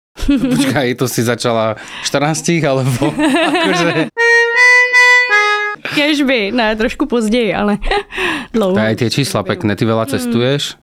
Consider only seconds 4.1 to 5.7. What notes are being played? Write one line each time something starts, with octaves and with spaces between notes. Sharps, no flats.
A#4
B4
B4
G#4